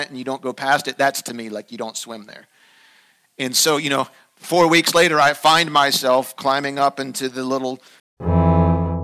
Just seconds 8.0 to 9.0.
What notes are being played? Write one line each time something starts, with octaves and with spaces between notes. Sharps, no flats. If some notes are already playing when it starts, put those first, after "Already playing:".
F2 E3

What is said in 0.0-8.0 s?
it and you don't go past it. That's to me like you don't swim there. And so, you know, four weeks later, I find myself climbing up into the little